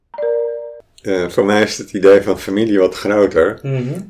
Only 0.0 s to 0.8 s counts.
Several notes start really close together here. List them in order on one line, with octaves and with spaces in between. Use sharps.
A#5 D5 A#4